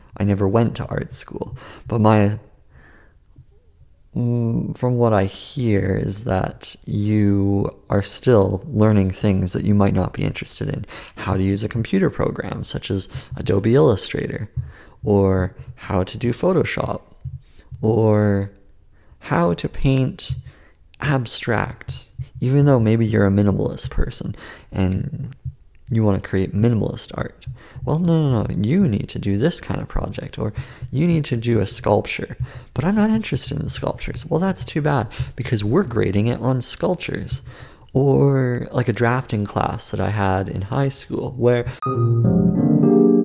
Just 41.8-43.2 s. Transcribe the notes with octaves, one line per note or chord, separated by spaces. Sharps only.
C3 D#6
A#2
B1 G2 C3 F3 F#3 G#3
D3 D#3 F#3 A#3 C4 D4
F#3 A#3 D4 G4 G#4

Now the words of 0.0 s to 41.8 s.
I never went to art school. But my mm, from what I hear is that you are still learning things that you might not be interested in. How to use a computer program such as Adobe Illustrator or how to do Photoshop or how to paint abstract even though maybe you're a minimalist person and you want to create minimalist art. Well, no, no, no, you need to do this kind of project, or you need to do a sculpture. But I'm not interested in sculptures. Well, that's too bad because we're grading it on sculptures. Or like a drafting class that I had in high school where